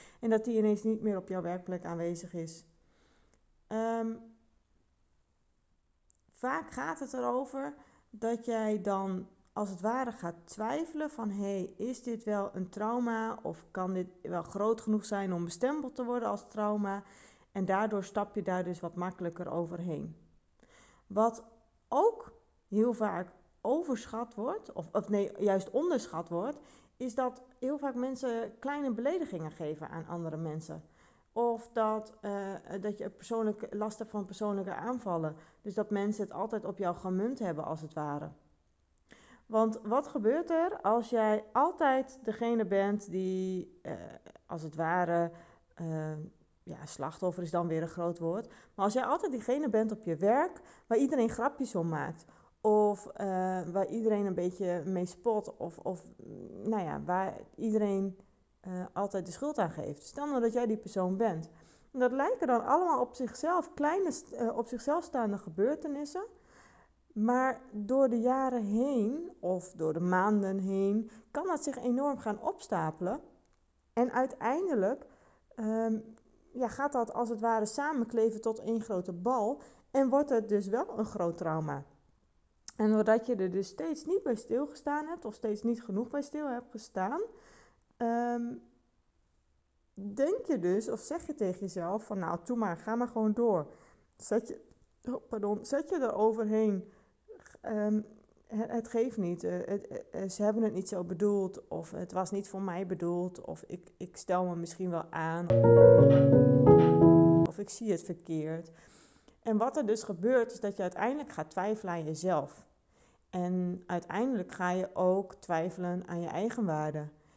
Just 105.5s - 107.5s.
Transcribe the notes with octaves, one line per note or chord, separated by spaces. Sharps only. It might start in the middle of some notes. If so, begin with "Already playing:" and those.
Already playing: A#2 C#5
A#2 A#4
C#5
B4
C#3 C#5
B3 B4
E3 G#4
E3 E4